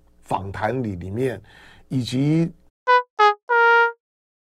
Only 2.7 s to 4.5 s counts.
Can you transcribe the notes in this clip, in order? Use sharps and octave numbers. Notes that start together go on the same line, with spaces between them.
B4
G#4
A#4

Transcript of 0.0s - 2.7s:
访谈里里面，以及